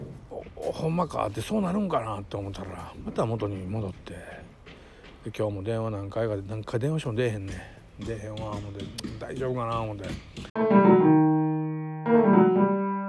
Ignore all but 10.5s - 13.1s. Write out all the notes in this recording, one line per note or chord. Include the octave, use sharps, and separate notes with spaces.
A3
G3
F#3
D#3
A#3
A3
G3
F#3
G3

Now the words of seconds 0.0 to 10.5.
ほんまかってそうなるんかなって思ったらまた元に戻って。で今日も電話何回かで何回電話しても出えへんね出えへんわ思って大丈夫かな思って